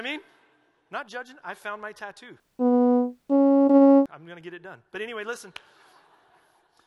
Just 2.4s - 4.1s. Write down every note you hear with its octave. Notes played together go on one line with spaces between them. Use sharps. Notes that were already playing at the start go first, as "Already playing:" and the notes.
B3
C#4
C#4